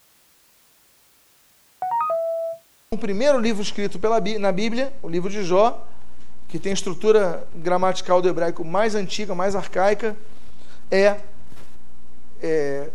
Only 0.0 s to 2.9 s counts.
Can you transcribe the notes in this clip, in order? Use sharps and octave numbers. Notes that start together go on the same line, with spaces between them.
F#5
A#5
D#6
E5